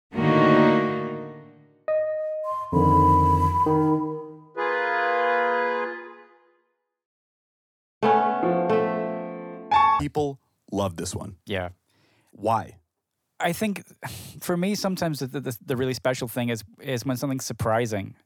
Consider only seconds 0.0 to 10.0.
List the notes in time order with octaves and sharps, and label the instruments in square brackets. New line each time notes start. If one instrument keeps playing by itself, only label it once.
[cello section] A2 D3 D#3 A#3 D#4 F#4
[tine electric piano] D#5
[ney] C6
[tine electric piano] F2 D3 D#3 [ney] B5
[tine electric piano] D#3
[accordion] A#3 F4 G#4 B4
[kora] A3 B3 C#4
[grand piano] F3
[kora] A3 E5
[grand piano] G#5 A5 C#6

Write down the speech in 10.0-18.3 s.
People love this one. Yeah. Why? I think for me, sometimes the, the, the really special thing is is when something's surprising.